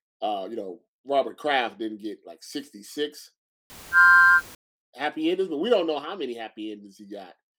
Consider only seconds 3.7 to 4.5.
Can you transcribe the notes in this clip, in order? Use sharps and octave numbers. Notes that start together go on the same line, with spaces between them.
C6 F6 G6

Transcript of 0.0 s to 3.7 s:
uh, you know, Robert Kraft didn't get like 66